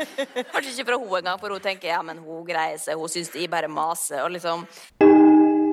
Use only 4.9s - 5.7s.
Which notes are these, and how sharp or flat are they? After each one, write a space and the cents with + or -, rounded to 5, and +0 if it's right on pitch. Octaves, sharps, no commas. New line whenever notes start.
D#4 +0 G4 +40 G#5 +0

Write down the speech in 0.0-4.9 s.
kanskje ikke fra hun engang, for hun tenker ja, men hun greier seg, hun syns de bare maser. og liksom